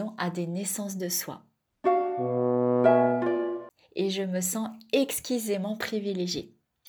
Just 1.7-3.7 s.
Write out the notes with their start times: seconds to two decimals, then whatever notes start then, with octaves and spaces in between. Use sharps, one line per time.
1.84 D4 F#4 F5
2.19 B2
2.84 A#4 E5 G#5
3.22 F4 D5